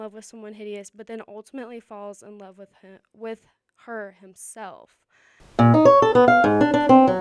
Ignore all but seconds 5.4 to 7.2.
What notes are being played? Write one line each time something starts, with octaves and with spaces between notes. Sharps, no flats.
A#2
D#4
C#5
A4
B3
F5
G#2
D4
D4
C4
F#3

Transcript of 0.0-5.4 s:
love with someone hideous," but then ultimately falls in love with him, with her himself.